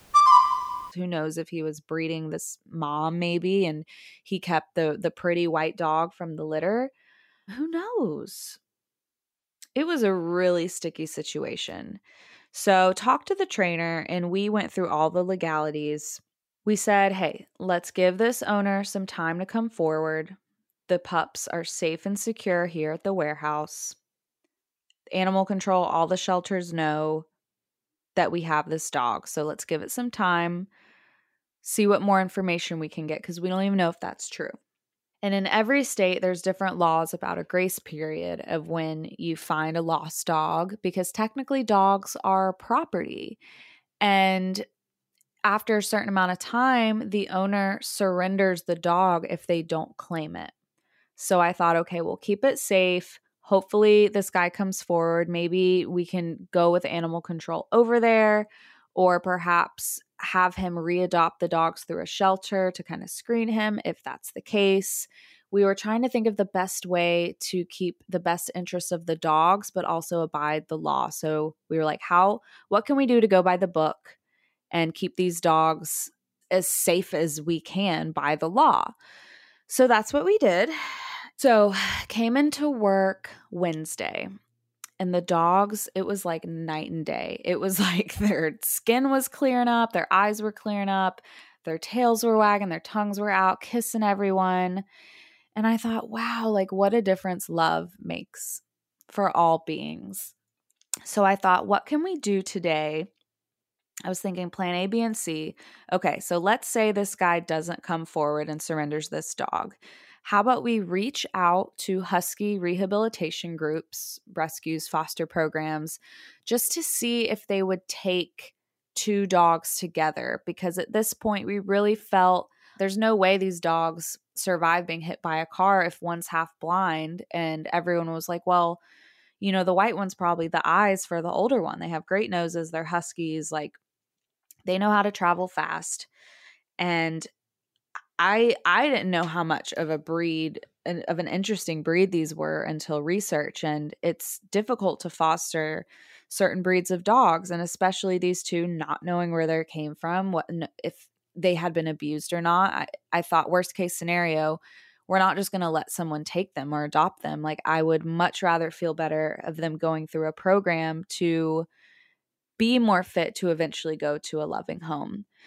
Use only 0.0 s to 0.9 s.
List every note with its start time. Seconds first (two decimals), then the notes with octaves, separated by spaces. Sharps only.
0.14 D6
0.26 C6
0.31 B5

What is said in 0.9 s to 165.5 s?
Who knows if he was breeding this mom maybe and he kept the the pretty white dog from the litter? Who knows? It was a really sticky situation. So, talked to the trainer and we went through all the legalities. We said, "Hey, let's give this owner some time to come forward. The pups are safe and secure here at the warehouse." Animal control, all the shelters know that we have this dog. So let's give it some time, see what more information we can get because we don't even know if that's true. And in every state, there's different laws about a grace period of when you find a lost dog because technically dogs are property. And after a certain amount of time, the owner surrenders the dog if they don't claim it. So I thought, okay, we'll keep it safe. Hopefully, this guy comes forward. Maybe we can go with animal control over there, or perhaps have him readopt the dogs through a shelter to kind of screen him if that's the case. We were trying to think of the best way to keep the best interests of the dogs, but also abide the law. So we were like, how, what can we do to go by the book and keep these dogs as safe as we can by the law? So that's what we did. So came into work Wednesday and the dogs it was like night and day it was like their skin was clearing up their eyes were clearing up their tails were wagging their tongues were out kissing everyone and i thought wow like what a difference love makes for all beings so i thought what can we do today I was thinking plan A, B, and C. Okay, so let's say this guy doesn't come forward and surrenders this dog. How about we reach out to Husky rehabilitation groups, rescues, foster programs, just to see if they would take two dogs together? Because at this point, we really felt there's no way these dogs survive being hit by a car if one's half blind. And everyone was like, well, you know, the white one's probably the eyes for the older one. They have great noses, they're huskies, like they know how to travel fast. And I I didn't know how much of a breed of an interesting breed these were until research and it's difficult to foster certain breeds of dogs and especially these two not knowing where they came from what if they had been abused or not I, I thought worst case scenario we're not just going to let someone take them or adopt them like i would much rather feel better of them going through a program to be more fit to eventually go to a loving home.